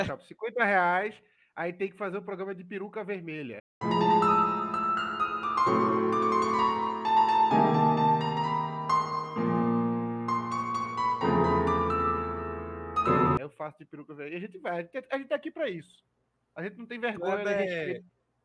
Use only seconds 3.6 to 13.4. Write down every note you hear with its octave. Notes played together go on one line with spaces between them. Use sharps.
A2 F3 G#3 B5
A#5
A5
A#5
E6
D#6
E6
F6
D#6
D6
C6
A2 F#3 A3 C4 C#6
D6
C#6
C6
C#6
B5
A#5
A5
A#5
A5
C3 D#3 G3 A#3 G#5
A5
A5
A#5
A#5
B5
C6
A#2 F3 A#3
C6
C#6
C#6
B5
E2 C#3 F3 A3 C4 A#5
B5
D6
E6
D#6
F2 D3 F#3 B3 E6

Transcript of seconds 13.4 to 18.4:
Eu faço de peruca vermelha. E a gente vai, a gente, a gente tá aqui pra isso. A gente não tem vergonha, Kleber-